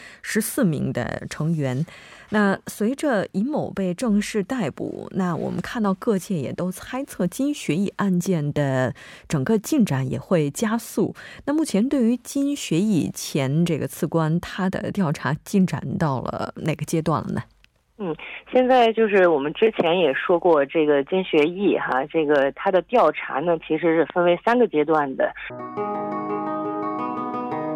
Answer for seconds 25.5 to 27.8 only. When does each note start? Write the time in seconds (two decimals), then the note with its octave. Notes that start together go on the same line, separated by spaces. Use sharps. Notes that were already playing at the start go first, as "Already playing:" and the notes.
Already playing: B2 D#4
25.59 F#4
25.77 G#3
25.94 D#3
26.12 F#4
26.29 G#3
26.46 D#4
26.65 G#3
26.82 F#4
26.99 B3
27.17 B3
27.34 B3
27.51 D#3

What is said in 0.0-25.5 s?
十四名的成员。那随着尹某被正式逮捕，那我们看到各界也都猜测金学义案件的整个进展也会加速。那目前对于金学义前这个次官，他的调查进展到了哪个阶段了呢？嗯，现在就是我们之前也说过，这个金学义哈，这个他的调查呢，其实是分为三个阶段的。